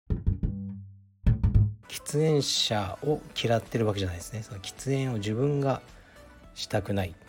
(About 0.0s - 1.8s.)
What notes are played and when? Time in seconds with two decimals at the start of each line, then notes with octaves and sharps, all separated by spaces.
0.10 F2
0.27 F#2
0.43 G2
1.27 A2
1.43 G#2
1.55 G#2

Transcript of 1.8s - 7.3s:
喫煙者を嫌ってるわけじゃないですね。その喫煙を自分がしたくない。